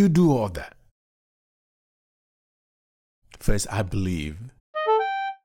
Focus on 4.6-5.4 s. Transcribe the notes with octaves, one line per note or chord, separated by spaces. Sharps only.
D#5
A4
G5